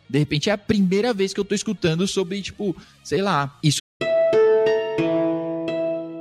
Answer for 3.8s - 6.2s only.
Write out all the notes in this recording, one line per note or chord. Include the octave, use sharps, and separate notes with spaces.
E5
A4
A#5
E3
E5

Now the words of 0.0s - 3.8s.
De repente é a primeira vez que eu tô escutando sobre, tipo, sei lá, isso